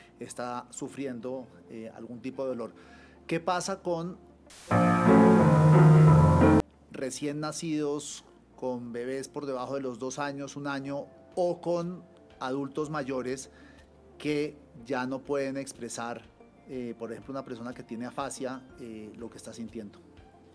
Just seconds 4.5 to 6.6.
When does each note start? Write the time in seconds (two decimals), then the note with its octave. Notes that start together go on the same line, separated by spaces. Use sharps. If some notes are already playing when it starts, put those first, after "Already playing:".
4.71 A#1 F3
5.05 A2 F#3 A3 C#4
5.38 F#1 D#3
5.73 F#2 F3
6.07 F1 F2
6.41 D#3 A3 C4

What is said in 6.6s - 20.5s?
recién nacidos, con bebés por debajo de los dos años, un año, o con adultos mayores que ya no pueden expresar, eh, por ejemplo, una persona que tiene afasia, eh, lo que está sintiendo?